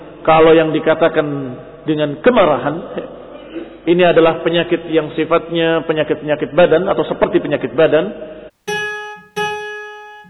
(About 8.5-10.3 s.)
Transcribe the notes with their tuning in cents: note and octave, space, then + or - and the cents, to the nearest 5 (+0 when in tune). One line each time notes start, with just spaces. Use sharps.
G#4 +20
G#4 +20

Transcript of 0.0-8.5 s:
kalau yang dikatakan dengan kemarahan ini adalah penyakit yang sifatnya penyakit-penyakit badan atau seperti penyakit badan